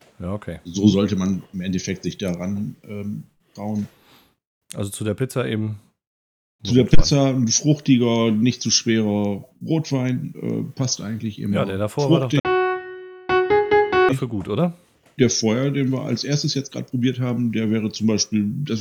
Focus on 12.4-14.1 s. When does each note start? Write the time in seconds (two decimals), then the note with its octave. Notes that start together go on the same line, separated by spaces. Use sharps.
12.45 F#4
13.29 F#4
13.50 G#4
13.71 G#4
13.92 F#4